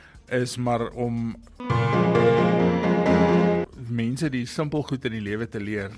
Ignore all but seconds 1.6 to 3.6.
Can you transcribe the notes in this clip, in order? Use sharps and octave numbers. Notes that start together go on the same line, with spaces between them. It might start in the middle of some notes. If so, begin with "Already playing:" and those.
Already playing: B3
A#2
F3 G#3
A#2 A#3
F3 G#3
F2
F3 G#3
F2 G#3
F3 G#3